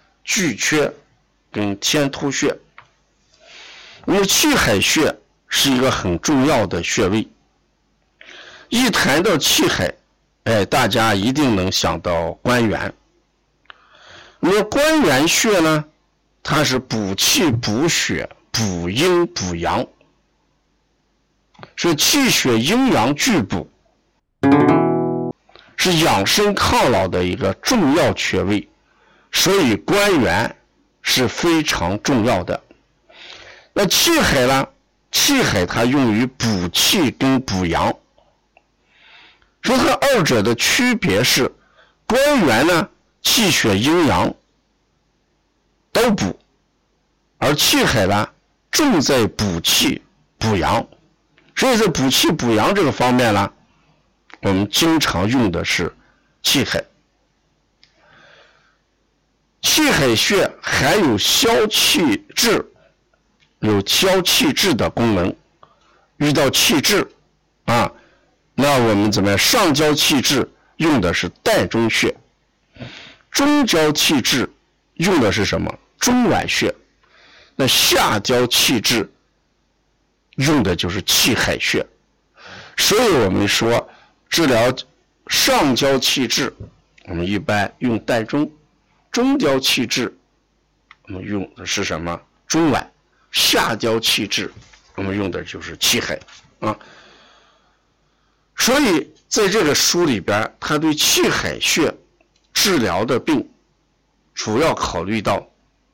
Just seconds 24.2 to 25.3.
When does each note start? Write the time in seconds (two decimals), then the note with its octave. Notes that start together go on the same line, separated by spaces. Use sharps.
24.43 C#3
24.52 D3
24.60 B2
24.68 E3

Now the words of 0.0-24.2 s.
巨阙跟天突穴。那么气海穴是一个很重要的穴位。一谈到气海，哎，大家一定能想到关元。那么关元穴呢，它是补气、补血、补阴、补阳，是气血阴阳俱补。